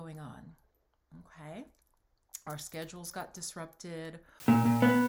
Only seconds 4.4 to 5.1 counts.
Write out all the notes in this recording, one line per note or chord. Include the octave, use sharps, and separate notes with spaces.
A#2
A#2
B3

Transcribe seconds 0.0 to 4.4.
going on, okay? Our schedules got disrupted,